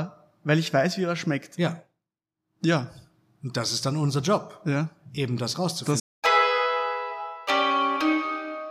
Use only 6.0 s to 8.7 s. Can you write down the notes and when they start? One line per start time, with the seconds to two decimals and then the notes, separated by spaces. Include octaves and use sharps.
6.24 G#4 B4 E5 G#5
7.47 C#4 G4 D5
8.01 D#4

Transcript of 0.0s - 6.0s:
weil ich weiß, wie er schmeckt. Ja. Ja. Und das ist dann unser Job. Ja. Eben das rauszufinden.